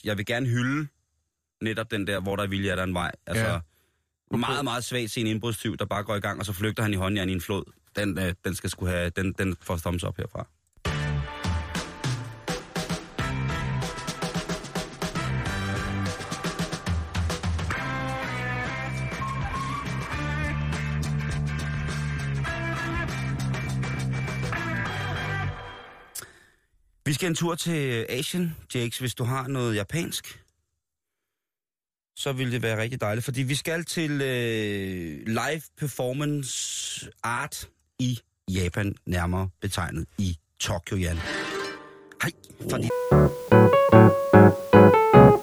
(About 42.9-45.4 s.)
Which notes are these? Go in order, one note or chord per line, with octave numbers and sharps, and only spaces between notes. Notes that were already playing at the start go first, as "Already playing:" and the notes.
Already playing: B4
D2 D3 F#3
A2 F#3 B4
C#5
A2 F#3 C#5
G#2 F#3
G#2 F#3 B4
A4
C#2 B2 F#3 G#4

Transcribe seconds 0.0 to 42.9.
jeg vil gerne hylde netop den der, hvor der er vilje, er der en vej. Altså, Ja. ja. meget, meget svagt se en indbrudstyv, der bare går i gang, og så flygter han i håndjern i en flod. Den, øh, den skal sgu have, den, den får thumbs up herfra. Vi skal en tur til Asien, Jakes, hvis du har noget japansk. Så vil det være rigtig dejligt, fordi vi skal til øh, live performance art i Japan, nærmere betegnet i Tokyo, Jan. Hej, fordi